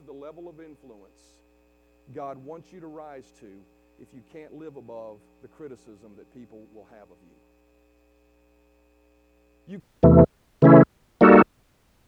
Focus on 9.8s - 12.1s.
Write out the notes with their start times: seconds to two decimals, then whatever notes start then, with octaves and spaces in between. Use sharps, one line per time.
10.03 E2 C3 E3 A3
10.62 C#3 E3 A3 C#4 E4
11.21 G3 A#3 D#4 F#4 A4